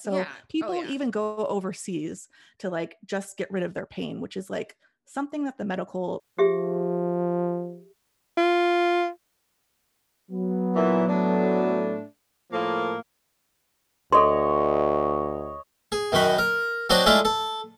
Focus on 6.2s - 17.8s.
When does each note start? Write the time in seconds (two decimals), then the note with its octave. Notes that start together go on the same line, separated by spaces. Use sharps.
6.39 F3 G4 G#4 E5
8.37 F4
10.30 F#3 B3
10.74 A#2 E3
11.07 A2 A3 D4
12.52 A2 F3 A#3
14.12 D2 A4 C#5 D#5 C6
15.92 G#4
16.12 F#2 D#3 F#4 B5
16.38 A#4
16.90 F#3 C4 D4 F#4 D5 D#5
17.06 G#3 A3 D4 E4 F4 A4
17.25 A4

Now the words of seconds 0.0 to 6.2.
So Yeah. Oh, people yeah. even go overseas to like just get rid of their pain, which is like something that the medical